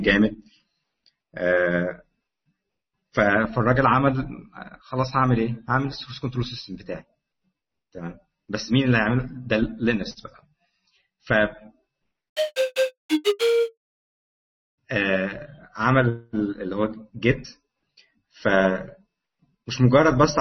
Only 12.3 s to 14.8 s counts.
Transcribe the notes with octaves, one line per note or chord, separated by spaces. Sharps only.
D#5
C5
C5
D#4
G#4
A#4